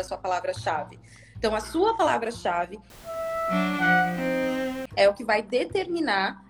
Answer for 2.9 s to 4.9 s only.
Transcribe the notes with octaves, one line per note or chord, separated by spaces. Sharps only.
E5
F#3 D4
F3 F#5
C4 D#4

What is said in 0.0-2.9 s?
sua palavra-chave? Então, a sua palavra-chave